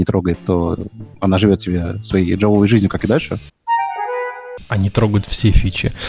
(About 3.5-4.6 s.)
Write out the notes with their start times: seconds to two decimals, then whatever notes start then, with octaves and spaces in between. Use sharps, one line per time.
3.66 A#5
3.77 G5
3.87 F#5
3.97 G#4
4.07 B4